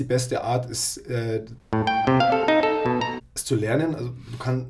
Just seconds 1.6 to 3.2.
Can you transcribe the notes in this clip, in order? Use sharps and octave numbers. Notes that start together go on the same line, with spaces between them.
A2
G5
C3
F5
A4
D#4
A4
B2
A#5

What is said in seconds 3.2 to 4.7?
es zu lernen. Also kann,